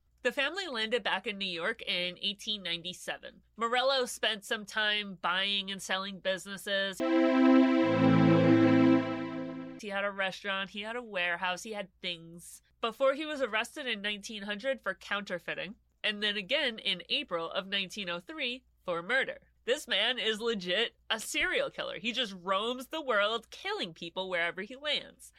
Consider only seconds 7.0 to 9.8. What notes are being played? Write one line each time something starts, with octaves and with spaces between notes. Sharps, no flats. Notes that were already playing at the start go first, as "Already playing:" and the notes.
Already playing: C4 E4
A2 E3